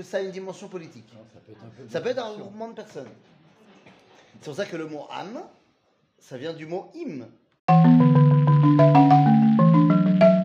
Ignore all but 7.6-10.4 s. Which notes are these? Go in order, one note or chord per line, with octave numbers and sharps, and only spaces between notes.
E3 F#5
B3
D3
D3
D3
D3
D4
D3 E5
C#4 F#5
D3 F#5
A3
A3
E3
D4
F#3
F#3
F#3 E5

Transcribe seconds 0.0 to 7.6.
ça ait une dimension politique. Non, ça peut être un peu. Ça peut être un discussion. regroupement de personnes. C'est pour ça que le mot âme, ça vient du mot im,